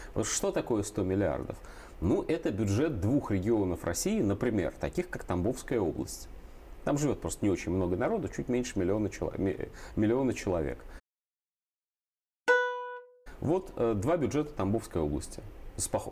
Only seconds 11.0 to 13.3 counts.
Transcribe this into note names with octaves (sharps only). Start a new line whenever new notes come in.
B4